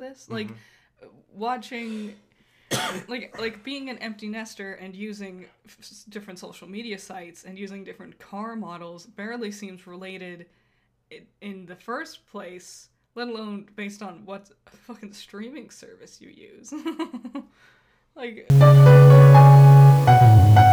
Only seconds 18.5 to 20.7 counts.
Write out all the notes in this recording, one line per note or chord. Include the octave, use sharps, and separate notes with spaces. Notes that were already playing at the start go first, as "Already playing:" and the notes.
Already playing: C#3
D5
B4
C#5
G#5
B2 F#5
B2
A2
F#2
G#2
F#5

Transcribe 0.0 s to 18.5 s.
this. Like watching, like like being an empty nester and using f- different social media sites and using different car models barely seems related in, the first place. Let alone based on what fucking streaming service you use. like